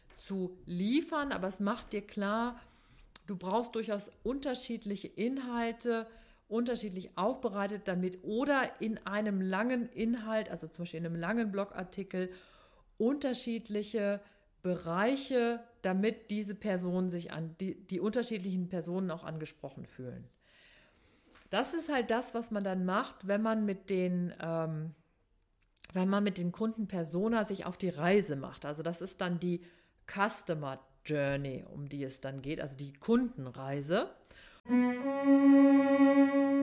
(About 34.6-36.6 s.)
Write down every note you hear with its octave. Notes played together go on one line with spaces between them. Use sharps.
B3
C#4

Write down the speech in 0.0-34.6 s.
zu liefern, aber es macht dir klar, du brauchst durchaus unterschiedliche Inhalte, unterschiedlich aufbereitet damit oder in einem langen Inhalt, also zum Beispiel in einem langen Blogartikel, unterschiedliche Bereiche, damit diese Personen sich an, die, die unterschiedlichen Personen auch angesprochen fühlen. Das ist halt das, was man dann macht, wenn man mit den, ähm, wenn man mit den Kunden Persona sich auf die Reise macht. Also das ist dann die Customer Journey, um die es dann geht, also die Kundenreise.